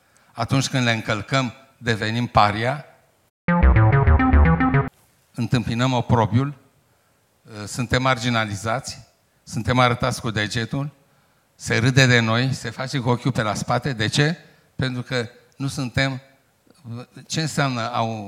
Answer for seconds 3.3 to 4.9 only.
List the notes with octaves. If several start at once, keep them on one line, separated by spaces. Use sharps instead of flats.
F3
C2
A2
C#3
D#2
C4
D2
E3
C4
C#3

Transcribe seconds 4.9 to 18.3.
întâmpinăm oprobiul, ă, suntem marginalizați, suntem arătați cu degetul, se râde de noi, se face cu ochiul pe la spate. De ce? Pentru că nu suntem... Ce înseamnă a